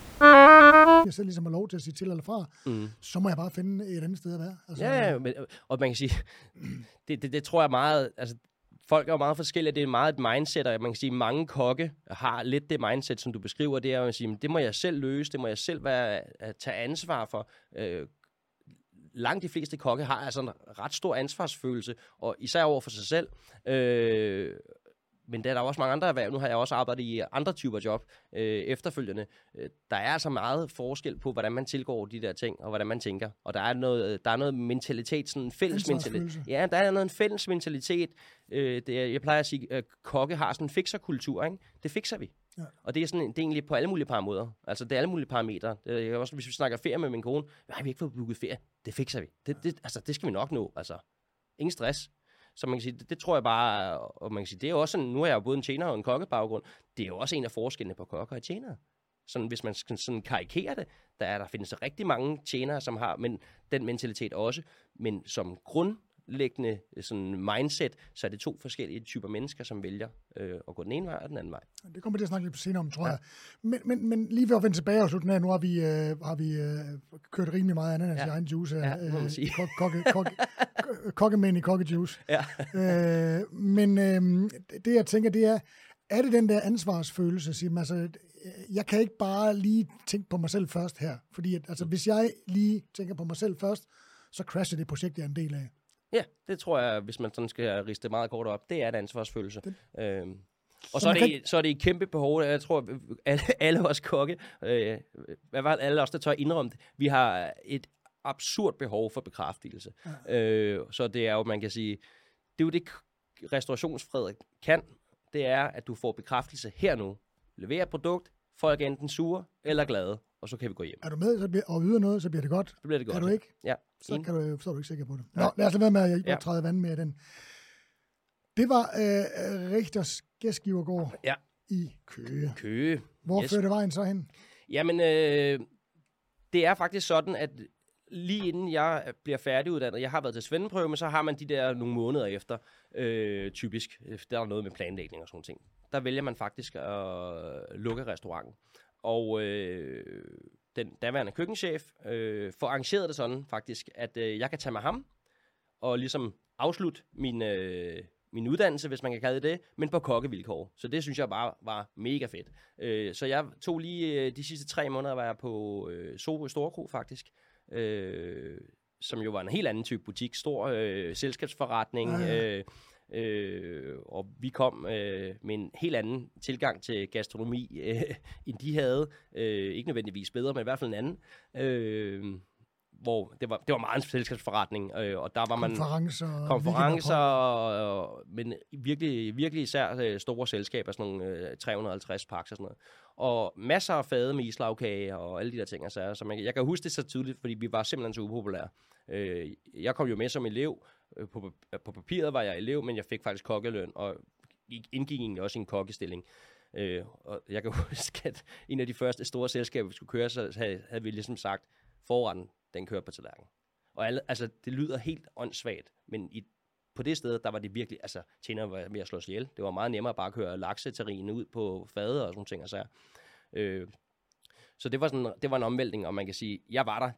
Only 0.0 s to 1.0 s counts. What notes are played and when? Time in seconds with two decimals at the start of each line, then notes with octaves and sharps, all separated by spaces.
0.22 D4
0.34 C#4
0.47 D#4
0.60 D4
0.72 D#4
0.86 E4